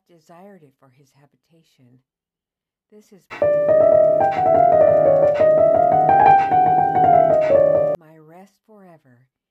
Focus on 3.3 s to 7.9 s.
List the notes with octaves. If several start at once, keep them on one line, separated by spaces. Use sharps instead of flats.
D5
D#5
E5
D#5
G5
F#5
E5
F5
D#5
D5
D#5
C#5
D5
D#5
E5
F5
F#5
G5
G#5
G5
F#5
F#5
G5
F#5
F5
E5
D#5
C#5
D5
D5